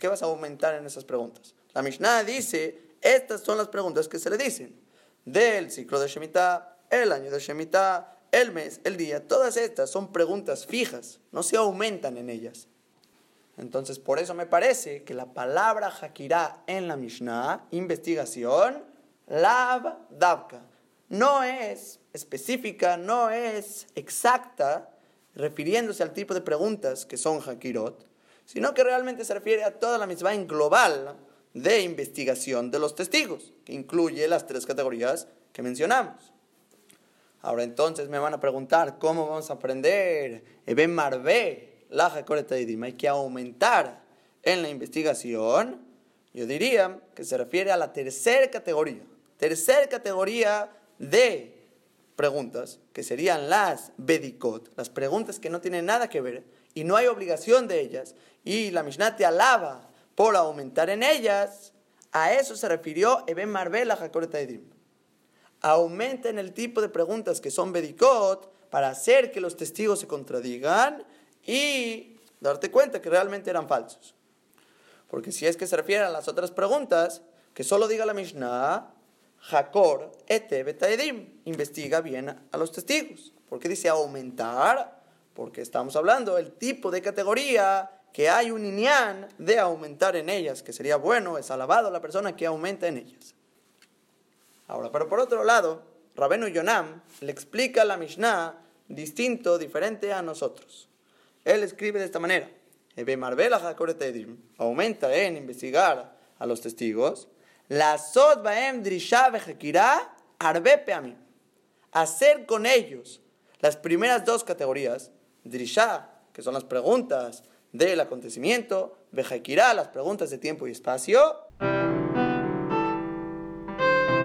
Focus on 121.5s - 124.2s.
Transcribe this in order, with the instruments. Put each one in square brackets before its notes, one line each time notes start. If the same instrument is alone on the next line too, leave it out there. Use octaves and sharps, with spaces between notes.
[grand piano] C3 E3 [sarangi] G3
[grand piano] E3
D3 F#3
[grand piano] E3 G3 [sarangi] B3
[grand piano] D3 F#3
[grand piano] E3 G3 [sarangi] A4
[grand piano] G3
[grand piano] D3 F#3 [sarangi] C5
[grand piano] C3 E3